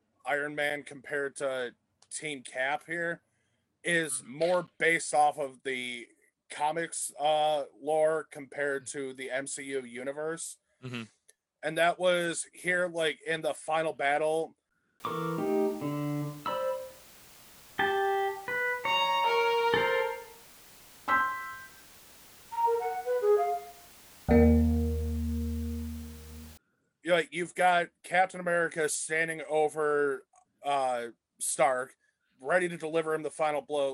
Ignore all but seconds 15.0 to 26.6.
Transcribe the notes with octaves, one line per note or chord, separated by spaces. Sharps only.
E3 A4 A#4 C#6 D6
A3 D#4 G4
D3
C5 D5 B5 E6
G4 A5
B4
C#5 A#5
A#4
A4 C5
C6 E6 G6 B6
A#5
A#4
F#5
B4
G#4
F5
D#2 A#3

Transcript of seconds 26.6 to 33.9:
you're like you've got Captain America standing over uh Stark, ready to deliver him the final blow.